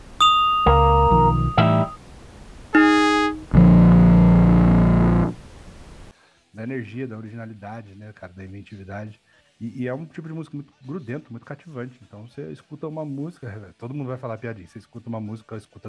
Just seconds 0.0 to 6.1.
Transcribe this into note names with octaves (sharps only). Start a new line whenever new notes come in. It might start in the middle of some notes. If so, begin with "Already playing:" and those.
D#6 F7
C#2 A#3
B1 D#3 F3
A2 E3 G3 D#4 E5
D#4 G#4
A#1 D3 F3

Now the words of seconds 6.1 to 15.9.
da energia, da originalidade, né, cara, da inventividade. E, e é um tipo de música muito grudento, muito cativante. Então você escuta uma música, todo mundo vai falar piadinha, você escuta uma música, escuta